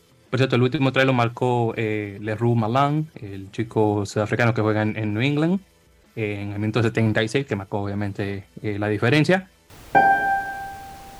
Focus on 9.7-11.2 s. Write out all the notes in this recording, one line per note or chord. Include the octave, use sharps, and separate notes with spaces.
G5